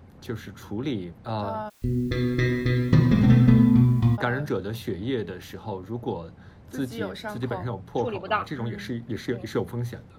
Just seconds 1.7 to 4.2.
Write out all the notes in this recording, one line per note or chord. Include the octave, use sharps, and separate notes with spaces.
B2
B2
B2
B2
B2 D#3 F3
G#3 A#3
B2 C4
A3 B3
B2 A3 B3
B2
A#2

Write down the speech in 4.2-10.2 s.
感染者的血液的时候，如果自自己自己本身有破口的这种也是也是有也是有风险的。